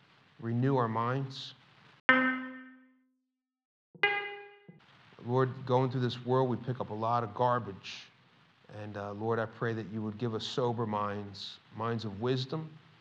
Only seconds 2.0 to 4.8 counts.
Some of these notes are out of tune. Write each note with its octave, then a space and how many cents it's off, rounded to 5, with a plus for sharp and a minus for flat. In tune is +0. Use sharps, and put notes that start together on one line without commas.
C4 -30
G#4 -40